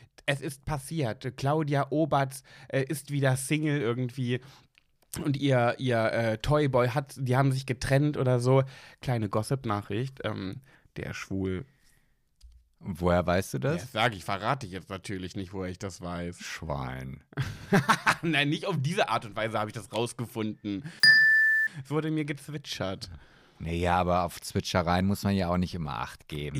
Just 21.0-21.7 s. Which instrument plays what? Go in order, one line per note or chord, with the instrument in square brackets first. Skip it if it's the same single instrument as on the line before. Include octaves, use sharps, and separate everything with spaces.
[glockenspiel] A6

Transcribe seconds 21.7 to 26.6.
Es wurde mir gezwitschert. Naja, aber auf Zwitschereien muss man ja auch nicht immer Acht geben.